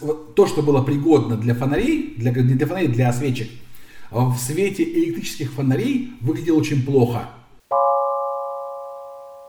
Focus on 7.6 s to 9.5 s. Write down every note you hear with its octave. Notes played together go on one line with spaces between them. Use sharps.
C#5 F5 G#5 B5 C6 D6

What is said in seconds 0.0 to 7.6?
то, что было пригодно для фонарей, для, не для фонарей, для свечек, в свете электрических фонарей выглядело очень плохо.